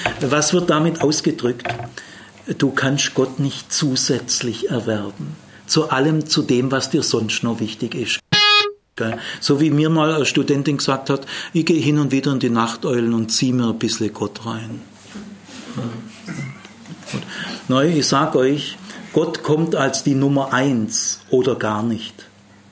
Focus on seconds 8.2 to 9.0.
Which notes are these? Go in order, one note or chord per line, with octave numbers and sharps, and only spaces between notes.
G#4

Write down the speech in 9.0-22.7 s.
Gell? So wie mir mal eine Studentin gesagt hat, ich gehe hin und wieder in die Nachteulen und ziehe mir ein bisschen Gott rein. Neu, ich sage euch, Gott kommt als die Nummer eins oder gar nicht.